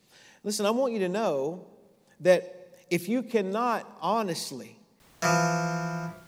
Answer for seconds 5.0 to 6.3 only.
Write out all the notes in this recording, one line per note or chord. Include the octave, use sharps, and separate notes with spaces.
E3 F3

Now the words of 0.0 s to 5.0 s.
Listen, I want you to know that if you cannot honestly